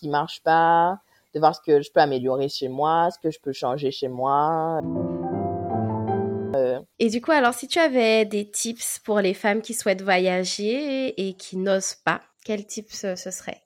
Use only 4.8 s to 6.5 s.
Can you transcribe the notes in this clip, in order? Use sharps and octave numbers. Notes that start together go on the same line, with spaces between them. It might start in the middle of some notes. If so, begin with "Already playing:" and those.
Already playing: F2 E3
F3 D5
G5
G2 F5
F5
A2 G5
A5
G3 G5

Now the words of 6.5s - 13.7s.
Euh. Et du coup, alors si tu avais des tips pour les femmes qui souhaitent voyager et qui n'osent pas, quel type ce, serait?